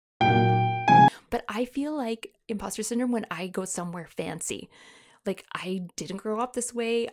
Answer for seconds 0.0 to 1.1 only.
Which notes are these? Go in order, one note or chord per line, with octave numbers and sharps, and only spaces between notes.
A#2 F#3 A#3 D#4 G5
C#3 F3 G#3 G#5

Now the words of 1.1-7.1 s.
but I feel like imposter syndrome when I go somewhere fancy. Like, I didn't grow up this way.